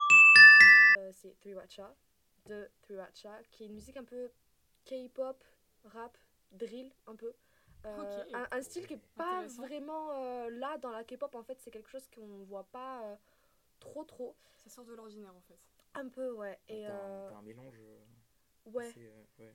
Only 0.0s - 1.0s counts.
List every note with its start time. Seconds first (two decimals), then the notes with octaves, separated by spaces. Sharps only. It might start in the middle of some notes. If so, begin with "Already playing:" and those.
Already playing: D6
0.10 E7
0.36 A6
0.61 B6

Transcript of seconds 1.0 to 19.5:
c'est Three Ratcha, de Three Ratcha, qui est une musique un peu K-pop, rap, drill, un peu. Euh, un, un style qui est pas vraiment euh, là dans la K-pop, en fait, c'est quelque chose qu'on ne voit pas euh, trop trop. Ça sort de l'ordinaire en fait. Un peu, ouais. Et, T'as un- euh, t'as un mélange. euh, ouais. assez, euh, ouais.